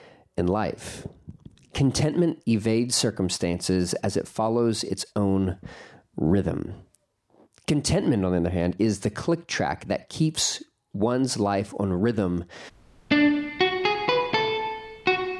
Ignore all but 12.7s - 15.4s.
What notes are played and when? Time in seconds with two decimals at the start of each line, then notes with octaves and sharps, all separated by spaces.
13.12 D4
13.61 F#4
13.85 G#4
14.09 B4
14.34 A4
15.07 F#4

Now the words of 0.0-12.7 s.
in life. Contentment evades circumstances as it follows its own rhythm. Contentment, on the other hand, is the click track that keeps one's life on rhythm